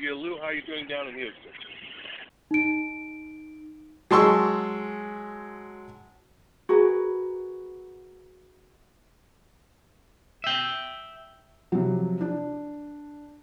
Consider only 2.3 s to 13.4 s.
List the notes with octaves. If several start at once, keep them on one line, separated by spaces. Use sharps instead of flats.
D#4 D7
F#3 G#3 A5 C6 C#6 E6
F#4 G#4 A#4 B4
E5 G5
C3 F3 F#3
D4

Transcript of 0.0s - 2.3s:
to you. Lou, how are you doing down in Houston?